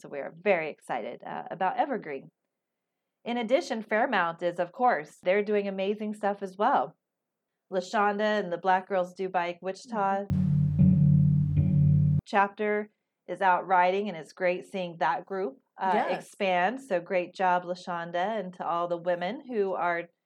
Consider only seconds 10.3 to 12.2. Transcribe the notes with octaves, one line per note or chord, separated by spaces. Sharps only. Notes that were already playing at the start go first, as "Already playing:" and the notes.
Already playing: F#2 D3 F#3
F#2 D3 F#3
F#2 D3 F#3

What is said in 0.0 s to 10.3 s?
So we are very excited uh, about Evergreen. In addition, Fairmount is, of course, they're doing amazing stuff as well. Lashonda and the Black Girls Do Bike Wichita mm-hmm.